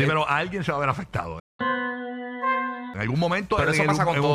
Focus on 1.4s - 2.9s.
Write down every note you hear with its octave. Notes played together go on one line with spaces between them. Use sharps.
B3 C5
C5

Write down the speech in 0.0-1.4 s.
Sí, pero alguien se va a ver afectado.